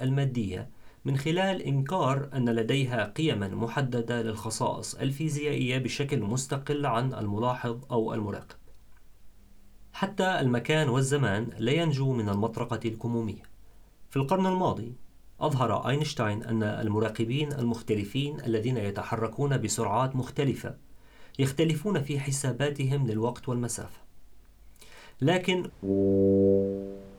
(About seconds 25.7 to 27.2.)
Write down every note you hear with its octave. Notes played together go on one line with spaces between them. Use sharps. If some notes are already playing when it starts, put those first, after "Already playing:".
G2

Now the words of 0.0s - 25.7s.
المادية من خلال إنكار أن لديها قيما محددة للخصائص الفيزيائية بشكل مستقل عن الملاحظ أو المراقب. حتى المكان والزمان لا ينجو من المطرقة الكمومية. في القرن الماضي أظهر أينشتاين أن المراقبين المختلفين الذين يتحركون بسرعات مختلفة يختلفون في حساباتهم للوقت والمسافة. لكن